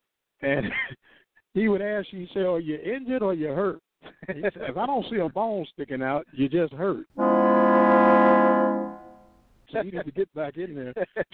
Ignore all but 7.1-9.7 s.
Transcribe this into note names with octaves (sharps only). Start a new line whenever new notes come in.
F3 G#3 B3 C#4 E4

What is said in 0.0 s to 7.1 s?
and he would ask you, he said, "Are you injured or you hurt?" He said, "If I don't see a bone sticking out, you just hurt.